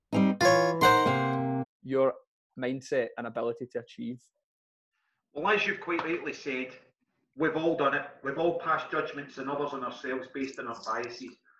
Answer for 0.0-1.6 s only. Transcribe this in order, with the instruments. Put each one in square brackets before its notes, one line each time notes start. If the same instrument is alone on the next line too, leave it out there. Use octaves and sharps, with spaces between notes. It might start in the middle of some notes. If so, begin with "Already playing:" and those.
[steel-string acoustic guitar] G3 C4 D#4
[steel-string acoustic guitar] E3 [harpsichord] F4 C#5
[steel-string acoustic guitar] D#4 A#4 [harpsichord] C5 F#5 C6
[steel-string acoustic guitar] C3 A#3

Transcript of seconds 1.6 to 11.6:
your mindset and ability to achieve? Well, as you've quite rightly said, we've all done it. We've all passed judgments on others and ourselves based on our biases.